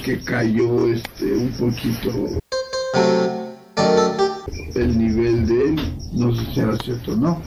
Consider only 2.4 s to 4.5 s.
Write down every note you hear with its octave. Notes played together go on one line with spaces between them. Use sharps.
C5
C5
C3 F#3 A3
F#2 D#3 A3 D5
A4
G4